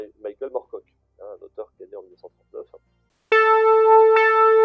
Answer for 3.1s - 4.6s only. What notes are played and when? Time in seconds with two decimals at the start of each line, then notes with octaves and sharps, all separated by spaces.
3.32 A4
4.16 A4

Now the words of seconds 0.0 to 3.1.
Michael Moorcock, hein, un auteur qui est né en 1939.